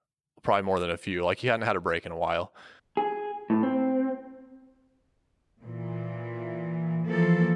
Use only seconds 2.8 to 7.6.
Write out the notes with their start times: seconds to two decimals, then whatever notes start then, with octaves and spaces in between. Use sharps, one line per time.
2.97 G#4
3.50 A2
3.63 C4
5.63 A#2 E3
7.05 E3 F3 A#3 A4